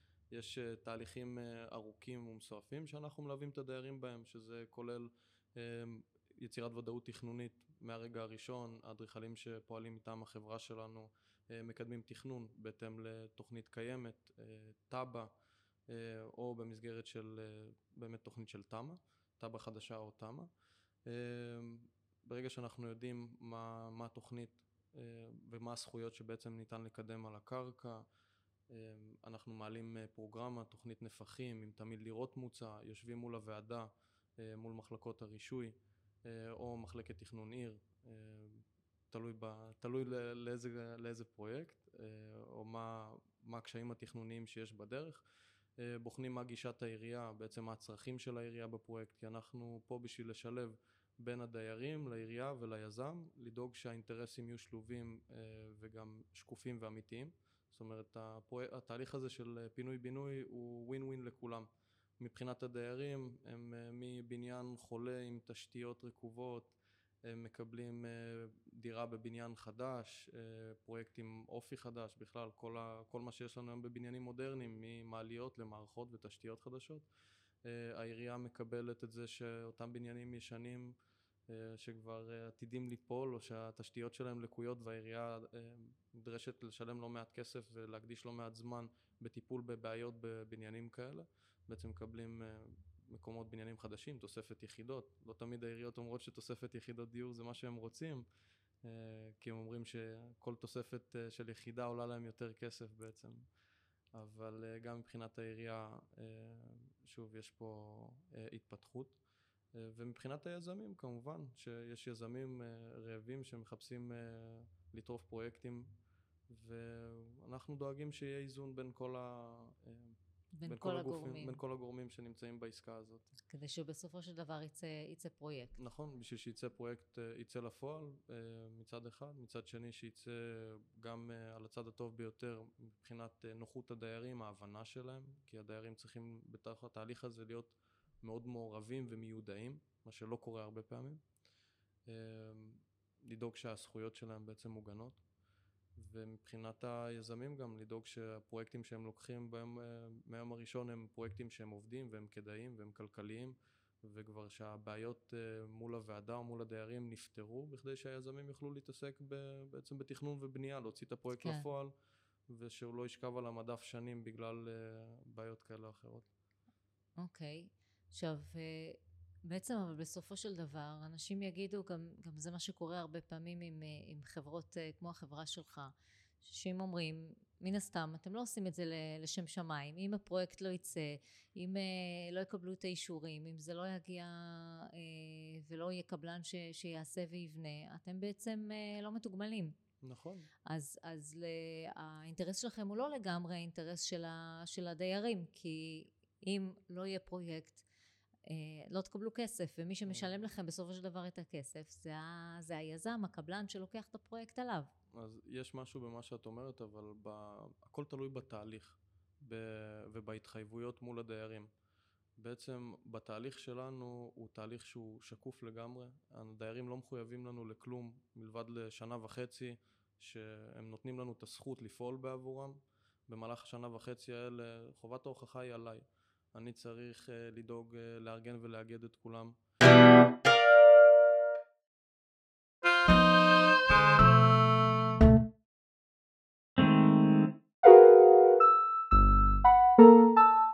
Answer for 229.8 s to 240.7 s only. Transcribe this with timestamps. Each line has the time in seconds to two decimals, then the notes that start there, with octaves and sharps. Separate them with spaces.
229.81 B2 E3 G3 B3
230.45 A#4 D5 F5
232.85 F4 C5
233.08 F3 B3 D#4
233.90 D3 G#3
234.19 B2 F3 A3 E6
235.21 C#2 B2 A3
236.78 D#3 G#3 A3 C4
237.83 F#4 G#4 A#4 B4 F5 F#5
238.60 E6
239.11 G1 E6
239.64 F#5 B5
239.98 A#3 A4 A#4 A#5
240.36 A5 E6